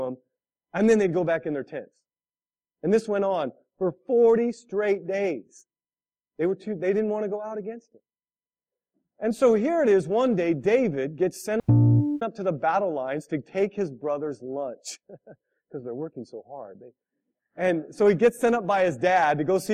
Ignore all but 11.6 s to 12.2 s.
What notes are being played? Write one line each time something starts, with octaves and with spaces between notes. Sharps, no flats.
A#2 D4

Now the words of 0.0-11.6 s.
them, and then they'd go back in their tents. And this went on for 40 straight days. They were too, they didn't want to go out against him. And so here it is, one day David gets sent